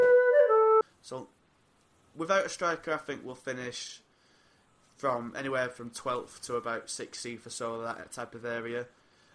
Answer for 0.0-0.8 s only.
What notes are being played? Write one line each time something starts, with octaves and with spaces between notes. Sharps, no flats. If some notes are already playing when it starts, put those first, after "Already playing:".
Already playing: B4
D5
B4
A4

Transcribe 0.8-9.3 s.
So without a striker, I think we'll finish from anywhere from 12th to about 16th or so, that type of area.